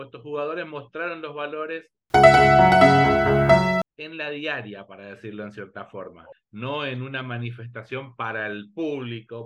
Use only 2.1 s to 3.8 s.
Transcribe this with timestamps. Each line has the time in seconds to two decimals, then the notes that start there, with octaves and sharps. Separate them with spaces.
2.14 C#2 F#5
2.23 E5
2.34 C#2 F#5
2.59 F#3
2.72 F#5
2.81 C#3 E5
3.04 C#2
3.26 C#2
3.49 F#3 E5